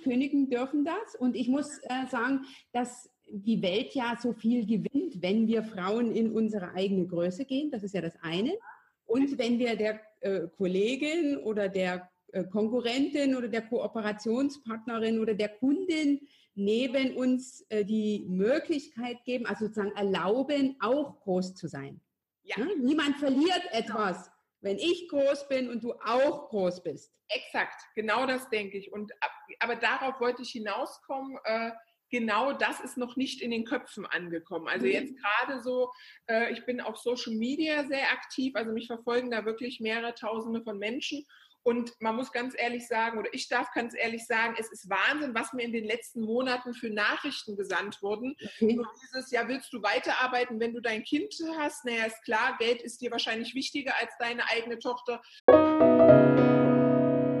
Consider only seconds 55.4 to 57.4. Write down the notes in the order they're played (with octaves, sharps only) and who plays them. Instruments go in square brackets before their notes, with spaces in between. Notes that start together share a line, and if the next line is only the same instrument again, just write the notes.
[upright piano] C#5
[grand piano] D#4 [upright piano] D#5
[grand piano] B3 [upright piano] E5
[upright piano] E5
[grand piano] C#3 [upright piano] D#5
[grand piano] B3
B3